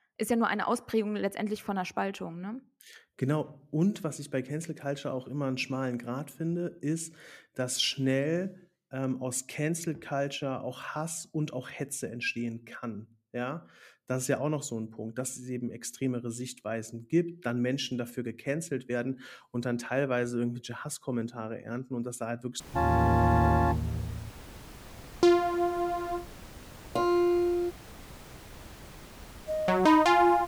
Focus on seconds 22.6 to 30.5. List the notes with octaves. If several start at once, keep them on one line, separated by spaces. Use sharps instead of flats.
A1 D#2 C#4 F4 A5
F4
F4
D#5
F#3
D#4 B5
F4 G#5